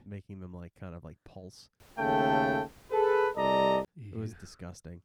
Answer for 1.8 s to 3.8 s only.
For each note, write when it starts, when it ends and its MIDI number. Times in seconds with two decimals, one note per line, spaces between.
1.98 2.62 39
1.98 2.62 49
1.98 2.62 57
1.98 2.62 69
1.98 2.62 79
2.91 3.29 68
2.91 3.29 69
2.91 3.29 71
3.36 3.80 36
3.36 3.80 55
3.36 3.80 69
3.36 3.80 74
3.36 3.80 75
3.36 3.80 82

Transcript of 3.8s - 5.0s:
It was disgusting.